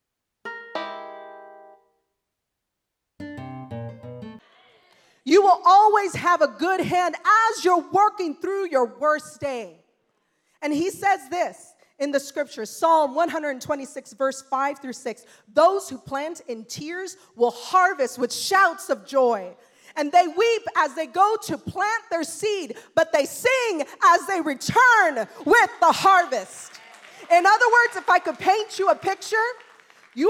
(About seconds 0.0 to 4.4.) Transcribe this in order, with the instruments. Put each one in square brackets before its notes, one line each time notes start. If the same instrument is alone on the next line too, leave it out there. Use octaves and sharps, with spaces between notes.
[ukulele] A#4
[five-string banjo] G#3 E4 G4
[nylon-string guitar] D4
C3
A#2
C5
B2
A3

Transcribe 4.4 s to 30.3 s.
You will always have a good hand as you're working through your worst day. And He says this in the scripture Psalm 126, verse 5 through 6. Those who plant in tears will harvest with shouts of joy. And they weep as they go to plant their seed, but they sing as they return with the harvest. In other words, if I could paint you a picture, you